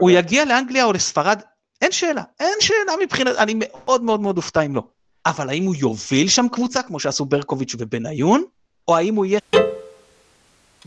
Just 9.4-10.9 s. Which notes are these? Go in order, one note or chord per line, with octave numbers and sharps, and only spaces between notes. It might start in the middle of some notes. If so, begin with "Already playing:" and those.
G#4 A4 C5 E5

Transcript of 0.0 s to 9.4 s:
הוא יגיע לאנגליה או לספרד אין שאלה אין שאלה מבחינת אני מאוד מאוד מאוד אופתע אם לא. אבל האם הוא יוביל שם קבוצה כמו שעשו ברקוביץ' ובניון או האם הוא יהיה